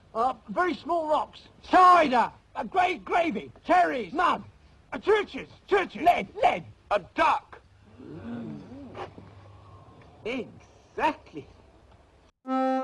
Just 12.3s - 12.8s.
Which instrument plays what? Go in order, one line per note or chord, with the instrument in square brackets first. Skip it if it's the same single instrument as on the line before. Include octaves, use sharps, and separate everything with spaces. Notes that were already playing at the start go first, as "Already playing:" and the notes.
[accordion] C4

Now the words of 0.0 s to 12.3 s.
Uh, very small rocks. Cider. A great gravy. Cherries. Mud. Uh, churches. Churches. Lead. Lead. A duck. Exactly.